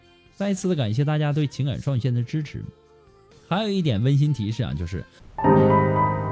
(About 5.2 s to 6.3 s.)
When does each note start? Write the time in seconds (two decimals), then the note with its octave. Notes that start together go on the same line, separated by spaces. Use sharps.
5.38 A5
5.44 G#2 D#3 G3 C4 D#4 A#5
5.70 B5
5.96 B5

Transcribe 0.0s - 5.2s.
再一次的感谢大家对情感双语线的支持。还有一点温馨提示啊，就是